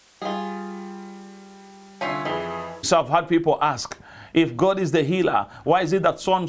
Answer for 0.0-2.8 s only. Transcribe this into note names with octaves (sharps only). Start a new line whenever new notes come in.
G3 F4 G#4
C2 D3 C#4 F4 E5 G#6
F2 E3 G#4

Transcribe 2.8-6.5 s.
see, I've had people ask, if God is the healer, why is it that so and